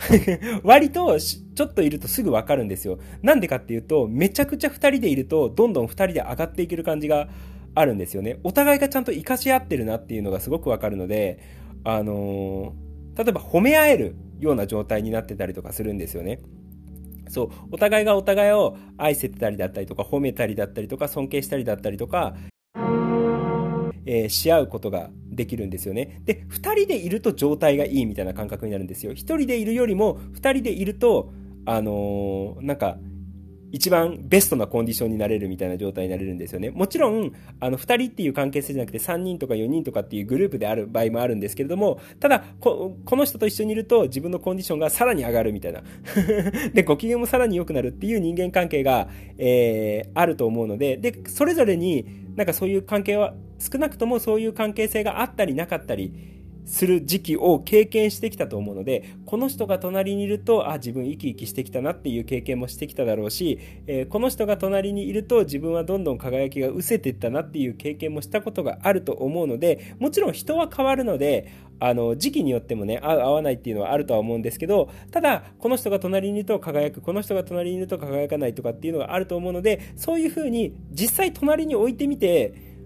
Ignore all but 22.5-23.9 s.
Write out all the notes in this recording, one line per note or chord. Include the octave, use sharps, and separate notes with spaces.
D2 E3 F#3 A#3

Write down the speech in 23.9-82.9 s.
えー、し合うことができるんですよね。で、二人でいると状態がいいみたいな感覚になるんですよ。一人でいるよりも、二人でいると、あのー、なんか、一番ベストなコンディションになれるみたいな状態になれるんですよね。もちろん、あの、二人っていう関係性じゃなくて3人とか4人とかっていうグループである場合もあるんですけれども、ただ、ここの人と一緒にいると自分のコンディションがさらに上がるみたいな。で、ご機嫌もさらに良くなるっていう人間関係が、えー、あると思うので、で、それぞれになんかそういう関係は、少なくともそういう関係性があったりなかったり、する時期を経験してきたと思うので、この人が隣にいると、あ、自分生き生きしてきたなっていう経験もしてきただろうし、えー、この人が隣にいると自分はどんどん輝きが失せていったなっていう経験もしたことがあると思うので、もちろん人は変わるので、あの、時期によってもね、合う合わないっていうのはあるとは思うんですけど、ただ、この人が隣にいると輝く、この人が隣にいると輝かないとかっていうのがあると思うので、そういうふうに実際隣に置いてみて、